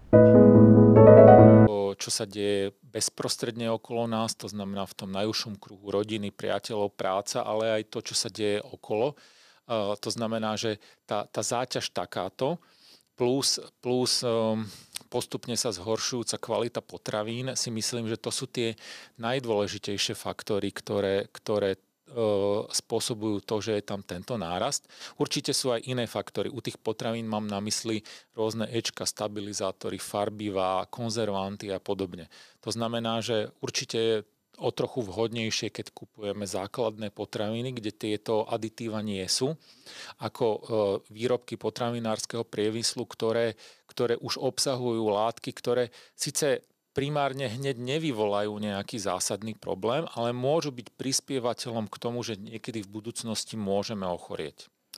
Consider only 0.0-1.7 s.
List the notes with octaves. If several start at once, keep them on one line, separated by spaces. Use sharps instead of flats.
A2 B4 D#5
G#3 B3
A2
G#3 B3
A2 A4 C#5
B4 D#5
G#3 B3 C#5 E5
D#5 F#5
A2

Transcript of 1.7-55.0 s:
čo sa deje bezprostredne okolo nás, to znamená v tom najúžšom kruhu rodiny, priateľov, práca, ale aj to, čo sa deje okolo. To znamená, že tá, tá záťaž takáto plus, plus um, postupne sa zhoršujúca kvalita potravín, si myslím, že to sú tie najdôležitejšie faktory, ktoré, ktoré spôsobujú to, že je tam tento nárast. Určite sú aj iné faktory. U tých potravín mám na mysli rôzne ečka, stabilizátory, farbivá, konzervanty a podobne. To znamená, že určite je o trochu vhodnejšie, keď kupujeme základné potraviny, kde tieto aditíva nie sú, ako e, výrobky potravinárskeho priemyslu, ktoré, ktoré už obsahujú látky, ktoré síce primárne hneď nevyvolajú nejaký zásadný problém, ale môžu byť prispievateľom k tomu, že niekedy v budúcnosti môžeme ochorieť.